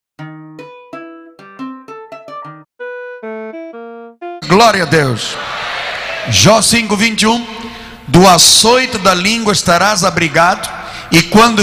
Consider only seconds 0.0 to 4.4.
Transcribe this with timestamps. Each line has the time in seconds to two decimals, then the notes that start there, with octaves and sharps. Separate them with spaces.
0.19 D#3
0.59 B4
0.93 E4
1.39 G3
1.59 C4
1.88 A4
2.12 E5
2.28 D5
2.44 D#3
2.80 B4
3.23 A3
3.53 E4
3.73 A#3
4.22 F4